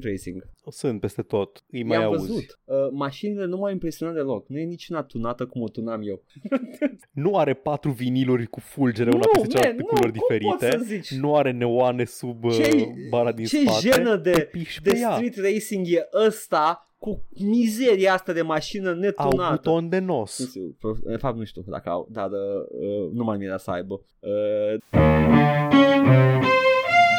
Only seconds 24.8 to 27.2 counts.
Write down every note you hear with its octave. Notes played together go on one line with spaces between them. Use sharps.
D#2
D3
C#4
C3
C5
F5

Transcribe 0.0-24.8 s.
racing. Sunt peste tot, îi mai I-am auzi. văzut. Uh, mașinile nu m-au impresionat deloc. Nu e niciuna tunată cum o tunam eu. Nu are patru viniluri cu fulgere, una Nu, peste cealaltă man, pe nu, culori cum diferite. poți să zici? Nu are neoane sub uh, Ce- bara din Ce spate. jenă de, piși de pe ea. street racing e ăsta cu mizeria asta de mașină Au netunată? buton de Nu nos. știu, pro- de fapt nu știu dacă au, dar uh, nu m-ar mira să aibă. Uh,